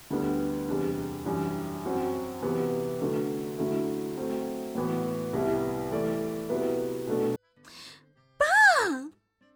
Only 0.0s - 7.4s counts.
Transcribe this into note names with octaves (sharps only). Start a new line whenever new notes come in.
D2 D3 G3 B3 D4
E2 C3 G3 D4
F#2 E3 G3 D4
F#2 F#3 C4 F#4
C3 E3 B3
D3 F#3 A3
D3 F#3 A3 E4
F#3 A3 C4
A2 E3 B3 F#4
C2 C3 G3 B3 E4
E3 A3 E4 A4 D5
C3 F#3 B3 E4 B4
B2 F#3 A3 D4 A4